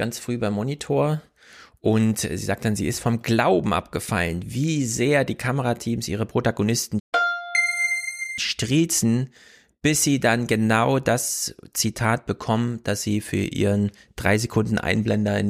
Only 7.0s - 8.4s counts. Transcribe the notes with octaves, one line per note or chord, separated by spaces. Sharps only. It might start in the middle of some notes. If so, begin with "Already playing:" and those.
F5
C7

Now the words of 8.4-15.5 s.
striezen, bis sie dann genau das Zitat bekommen, das sie für ihren drei Sekunden Einblender in